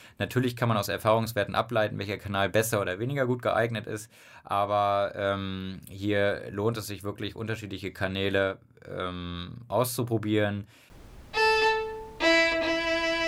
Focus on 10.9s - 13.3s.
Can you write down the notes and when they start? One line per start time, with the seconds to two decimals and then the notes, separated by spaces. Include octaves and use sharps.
11.35 A4
12.21 E4
12.64 E4